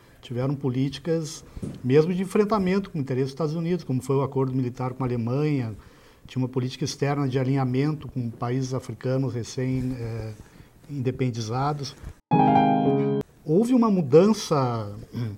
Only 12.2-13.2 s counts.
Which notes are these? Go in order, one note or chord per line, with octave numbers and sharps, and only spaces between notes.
C3 D#3 G#3 G#5
G5
F5
G5
C#3 G#3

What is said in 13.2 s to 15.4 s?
Houve uma mudança